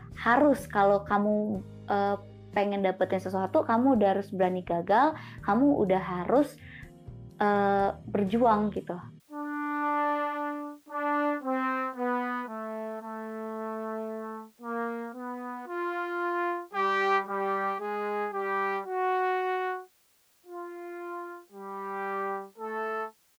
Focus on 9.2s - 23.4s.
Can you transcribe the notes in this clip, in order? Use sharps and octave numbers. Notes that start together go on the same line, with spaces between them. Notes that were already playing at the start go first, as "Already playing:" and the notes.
D4
D4
C4
B3
A3
A3
A#3
B3
F4
G3 G4
G3 G4
G#3 G#4
G3 G4
F#4
F4
G3 G4
A3 A4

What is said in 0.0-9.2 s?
harus kalau kamu uh, pengen dapetin sesuatu kamu udah harus berani gagal kamu udah harus uh, berjuang gitu